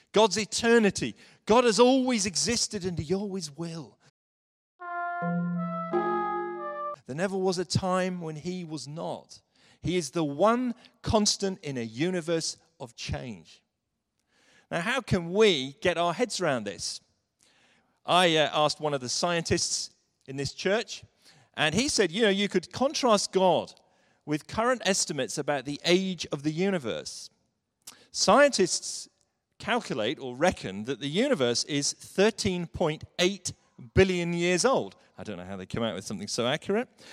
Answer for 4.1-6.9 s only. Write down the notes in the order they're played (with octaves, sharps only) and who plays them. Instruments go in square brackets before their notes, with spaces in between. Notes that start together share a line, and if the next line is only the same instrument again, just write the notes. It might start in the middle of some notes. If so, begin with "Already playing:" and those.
[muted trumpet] F4
[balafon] F3
[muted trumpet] E5
[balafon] A3 F4 G5 [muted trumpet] G#4
[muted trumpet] D5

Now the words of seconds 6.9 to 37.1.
There never was a time when he was not. He is the one constant in a universe of change. Now, how can we get our heads around this? I uh, asked one of the scientists in this church, and he said, you know, you could contrast God with current estimates about the age of the universe. Scientists calculate or reckon that the universe is 13.8 billion years old. I don't know how they come out with something so accurate.